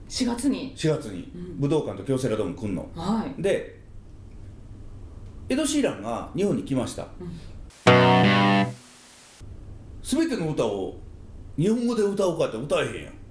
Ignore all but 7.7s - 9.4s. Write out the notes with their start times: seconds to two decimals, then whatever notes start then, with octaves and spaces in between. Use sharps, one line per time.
7.87 F#2 B2
8.23 G2